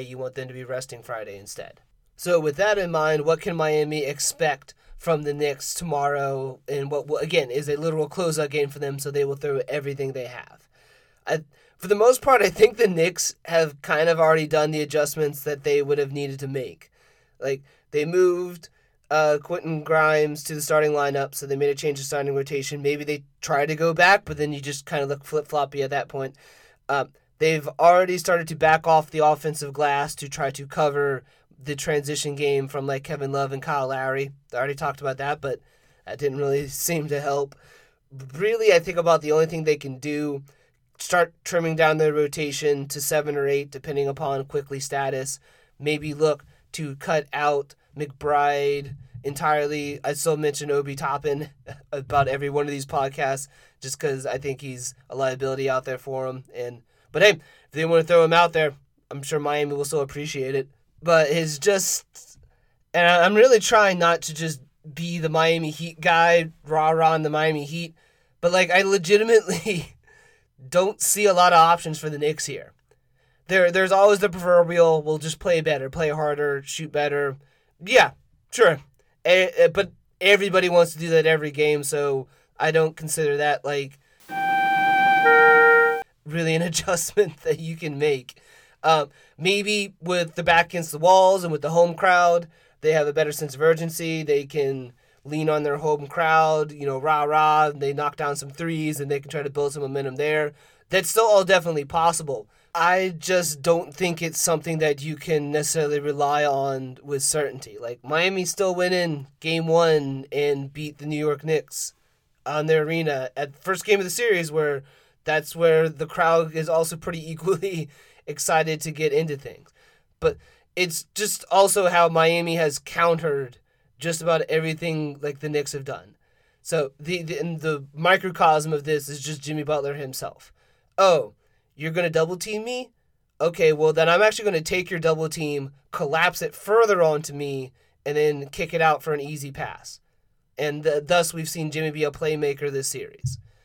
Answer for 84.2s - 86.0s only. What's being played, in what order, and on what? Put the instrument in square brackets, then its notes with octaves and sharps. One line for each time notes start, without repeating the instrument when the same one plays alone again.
[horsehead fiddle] G5
[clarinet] A#4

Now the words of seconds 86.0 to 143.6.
really an adjustment that you can make. Um, maybe with the back against the walls and with the home crowd, they have a better sense of urgency. They can lean on their home crowd, you know, rah rah. They knock down some threes and they can try to build some momentum there. That's still all definitely possible. I just don't think it's something that you can necessarily rely on with certainty. Like Miami still went in game one and beat the New York Knicks on their arena at first game of the series where that's where the crowd is also pretty equally excited to get into things. But it's just also how Miami has countered just about everything like the Knicks have done. So the, the the microcosm of this is just Jimmy Butler himself. Oh, you're going to double team me? Okay, well, then I'm actually going to take your double team, collapse it further onto me, and then kick it out for an easy pass. And th- thus, we've seen Jimmy be a playmaker this series.